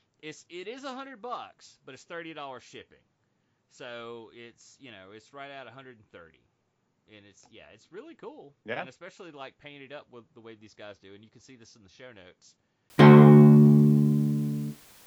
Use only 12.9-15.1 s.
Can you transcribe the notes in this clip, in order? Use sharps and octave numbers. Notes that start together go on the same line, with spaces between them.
D3 A3 F#4 C5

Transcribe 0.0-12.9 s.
it's it is a hundred bucks, but it's thirty dollars shipping. So it's you know it's right at 130, and it's yeah it's really cool. Yeah. and especially like painted up with the way these guys do, and you can see this in the show notes